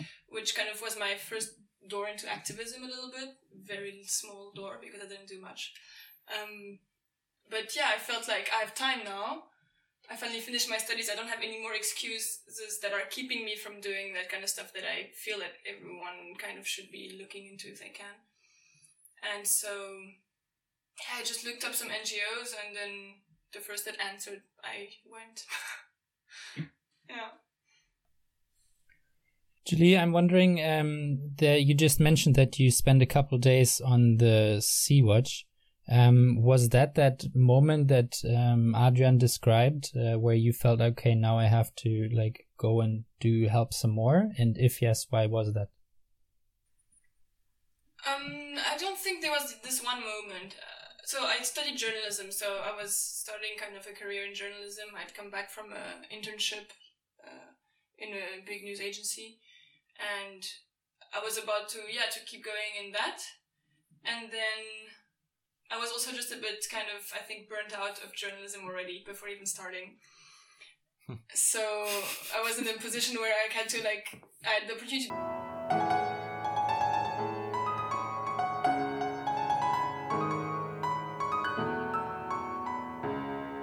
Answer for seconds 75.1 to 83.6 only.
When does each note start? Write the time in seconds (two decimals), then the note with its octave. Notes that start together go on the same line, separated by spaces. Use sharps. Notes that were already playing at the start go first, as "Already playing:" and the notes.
Already playing: E2 B2 A3 E5 B5
75.70 A2 E3 G#3 F#5
75.80 G#5
75.90 F#5
76.44 G#5
76.56 G#5
76.69 A5
76.81 G#5
76.93 A5
77.05 A5
77.17 A2 G#3
77.54 B5
77.66 D#6
77.78 D#6
77.91 C#6
78.27 C#6
78.39 F#5
78.63 C#2 C#3 G#3 F#5
79.01 F#5
79.27 G#5
79.37 A5
79.50 G#5
79.62 B5
79.73 B5
80.10 G#2 D#3 A3 C#6
80.21 D#6
80.31 C#6
80.83 B5
81.20 C#6
81.32 D#6
81.44 F#6
81.57 E2 B2 A3
81.94 E6
82.31 C#6
82.66 B5
83.03 C#2 C#3 G#3